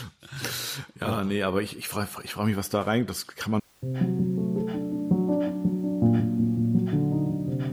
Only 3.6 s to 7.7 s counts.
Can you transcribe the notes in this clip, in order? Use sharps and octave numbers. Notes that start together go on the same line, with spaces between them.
C3
F#3
F#3
A3
A4
D4
D4
F#3
D4
D4
F#3
D4
A#2
A#2
A#2
A#2
F#3
D3
D#4
D3
C3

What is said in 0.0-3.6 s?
Ja, nee, aber ich, ich frage ich frag mich, was da rein, das kann man